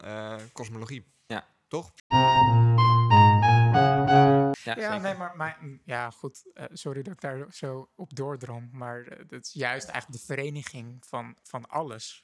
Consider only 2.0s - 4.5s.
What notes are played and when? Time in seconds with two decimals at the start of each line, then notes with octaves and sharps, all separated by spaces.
2.12 C3 A#5
2.45 A#2
2.78 C6
3.10 G#2 A#5
3.43 A#2 G#5
3.75 C#3 F#5
4.08 C#3 F#5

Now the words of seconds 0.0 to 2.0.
eh, kosmologie. Ja. Toch?